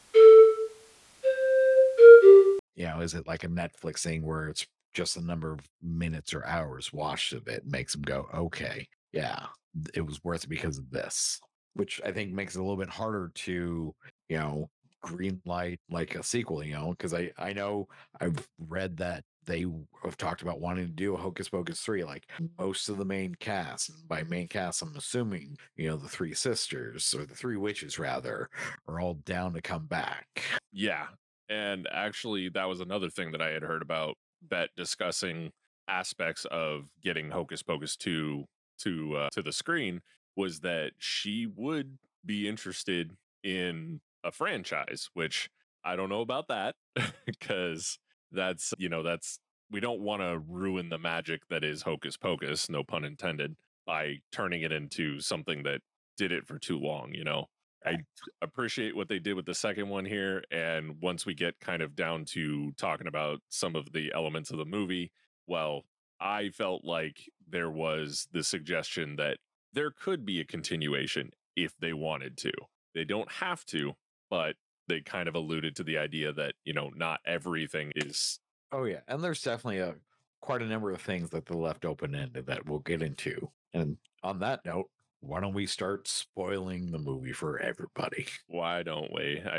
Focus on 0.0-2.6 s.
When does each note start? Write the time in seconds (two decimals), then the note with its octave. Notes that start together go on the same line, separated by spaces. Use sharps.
0.14 A4
1.24 C5
1.98 A#4
2.22 G4